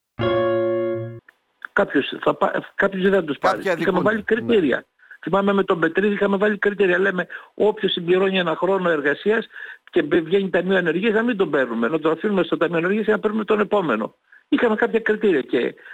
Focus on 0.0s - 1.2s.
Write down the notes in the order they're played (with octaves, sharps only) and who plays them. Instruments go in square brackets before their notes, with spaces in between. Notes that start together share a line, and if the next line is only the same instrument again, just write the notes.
[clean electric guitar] A#2 F4 C#5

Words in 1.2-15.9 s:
Κάποιος, θα, κάποιος δεν τους πάρει. Είχαμε βάλει κριτήρια. Ναι. Θυμάμαι με τον Πετρίδη είχαμε βάλει κριτήρια. Λέμε όποιος συμπληρώνει ένα χρόνο εργασίας και βγαίνει ταμείο ενεργείας να μην τον παίρνουμε. Να τον αφήνουμε στο ταμείο ενεργείας και να παίρνουμε τον επόμενο είχαμε κάποια κριτήρια και